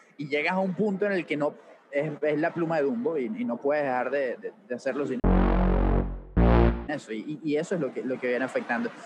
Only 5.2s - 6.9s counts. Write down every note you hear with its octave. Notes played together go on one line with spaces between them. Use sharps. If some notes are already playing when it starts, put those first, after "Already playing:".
F#1
A#1